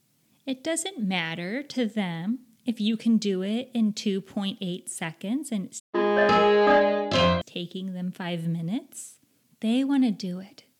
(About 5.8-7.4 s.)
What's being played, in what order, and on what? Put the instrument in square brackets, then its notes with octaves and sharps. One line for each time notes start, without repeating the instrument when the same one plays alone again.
[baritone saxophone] G#3 [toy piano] F4
[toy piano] C#5 D#5
[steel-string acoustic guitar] G#4 [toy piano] A#4
[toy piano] D4 D5 D#6
[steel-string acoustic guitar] F2 C5 E5